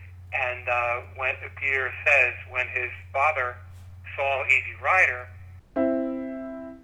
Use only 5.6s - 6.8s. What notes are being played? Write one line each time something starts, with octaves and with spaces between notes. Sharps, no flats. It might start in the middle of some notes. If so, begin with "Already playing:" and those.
C4 E4